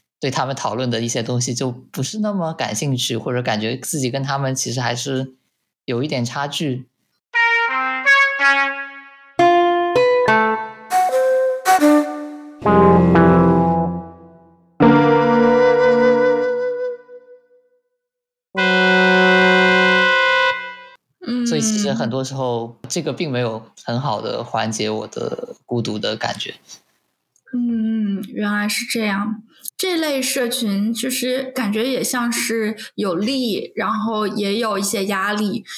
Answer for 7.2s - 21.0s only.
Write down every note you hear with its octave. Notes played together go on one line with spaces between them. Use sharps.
A#4
C4
C#5
C#4
F4
B4
A3
F#5
C5
F#5
D4
C2 F2 G3 G#3
E3
D3 A#3 B4
F#3 B4 C5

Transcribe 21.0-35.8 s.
嗯，所以其实很多时候这个并没有很好的缓解我的孤独的感觉。嗯，原来是这样。这类社群其实感觉也像是有利，然后也有一些压力。